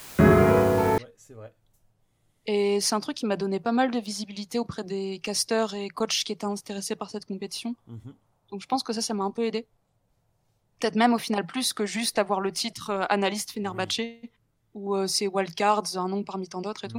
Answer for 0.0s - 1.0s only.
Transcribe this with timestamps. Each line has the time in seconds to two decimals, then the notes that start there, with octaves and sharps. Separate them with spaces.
0.19 G#1 F#2 C#3 F#3 A3 G#4
0.38 A#4
0.49 B4
0.78 A4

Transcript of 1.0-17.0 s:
Ouais, c'est vrai. Et c'est un truc qui m'a donné pas mal de visibilité auprès des casters et coachs qui étaient intéressés par cette compétition. Mhm. Donc je pense que ça, ça m'a un peu aidé. Peut-être même au final plus que juste avoir le titre euh, analyste Fenerbahce, ou où euh, c'est wildcards, un nom parmi tant d'autres et tout.